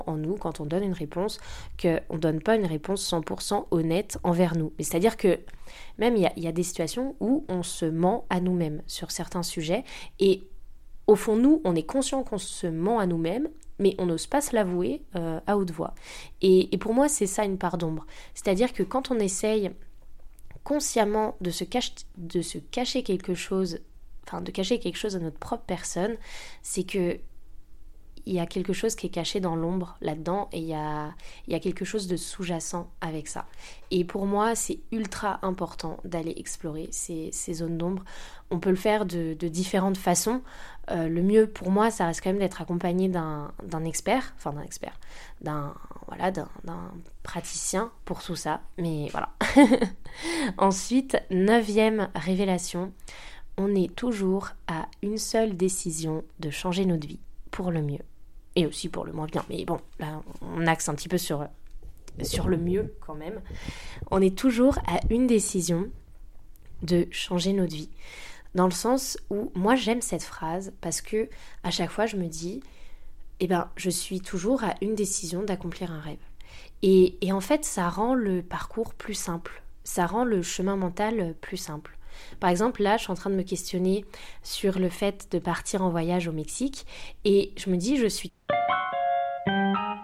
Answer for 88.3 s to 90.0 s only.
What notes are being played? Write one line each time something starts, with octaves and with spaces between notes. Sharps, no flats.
D5 F5
F#5 C6 C#6 E6 F#6
C#5 F5
G3 G5
G#3 G#5 A#5 D#6 E6